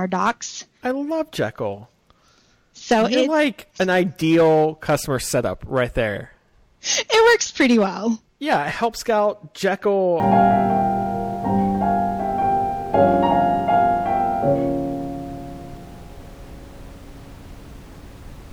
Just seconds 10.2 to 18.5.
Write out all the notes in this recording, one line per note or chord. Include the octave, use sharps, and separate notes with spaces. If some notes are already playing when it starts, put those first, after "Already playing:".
Already playing: A#2 G3 C#4 F5 G5 G#5 A#5
F5 G#5
E5 G5
E5 G5
G2 G3 C4 G5 A#5
G5
F5 G#5
E5 G5
E5 G5
G2 F3 A#3 C#4 F5 G#5
A#5
F5 G#5
F5 G#5
E5 G5
C#3 F3 A#3 C#4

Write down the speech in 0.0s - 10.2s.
our docs. I love Jekyll. So you're it, like an ideal customer setup right there. It works pretty well. Yeah, Help Scout, Jekyll.